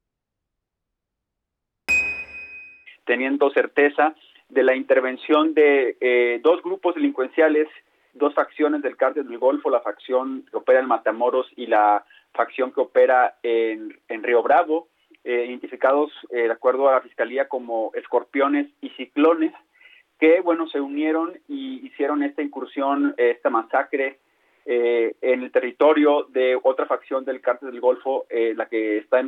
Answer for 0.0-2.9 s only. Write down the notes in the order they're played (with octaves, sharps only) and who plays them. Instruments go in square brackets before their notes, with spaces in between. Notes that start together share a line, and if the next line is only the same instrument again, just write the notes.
[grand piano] D#7